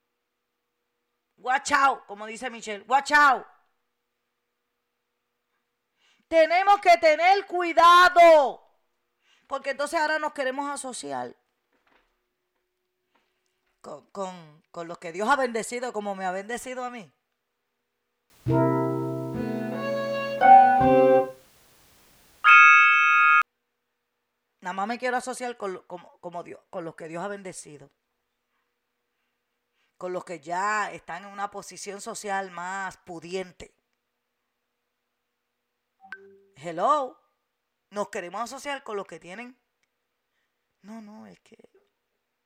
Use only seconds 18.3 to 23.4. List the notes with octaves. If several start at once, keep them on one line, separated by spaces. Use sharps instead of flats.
C3 E4 A#4
A3 B3
C#5
B3 C#5 F#5 G5
C#3 C4 G4 C5
D#6 F6 G#6 C#7 D#7 E7